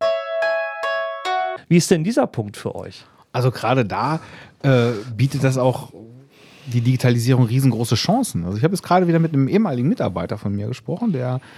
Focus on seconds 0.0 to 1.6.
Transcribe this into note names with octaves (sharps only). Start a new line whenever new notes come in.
C#5 E5
G#5
C#5
F#4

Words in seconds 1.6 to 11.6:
Wie ist denn dieser Punkt für euch? Also gerade da äh, bietet das auch die Digitalisierung riesengroße Chancen. Also ich habe jetzt gerade wieder mit einem ehemaligen Mitarbeiter von mir gesprochen, der